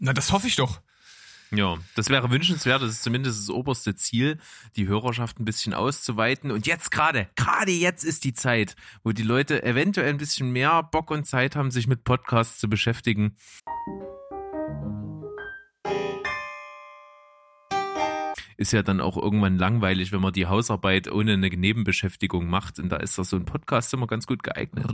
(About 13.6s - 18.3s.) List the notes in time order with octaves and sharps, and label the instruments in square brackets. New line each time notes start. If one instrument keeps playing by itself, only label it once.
[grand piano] A#5
G3
C#5
G4
D#4
D2
G#2
D#3
G#4
G6
[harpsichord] E2 C#3 G3 [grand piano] G#4
[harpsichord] D5 G#5 C6 [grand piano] A6
[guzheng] G4 [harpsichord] G5
[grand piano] D#4 G5 A5 [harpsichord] A#4 F5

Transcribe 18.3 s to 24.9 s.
Ist ja dann auch irgendwann langweilig, wenn man die Hausarbeit ohne eine Nebenbeschäftigung macht. Und da ist das so ein Podcast immer ganz gut geeignet.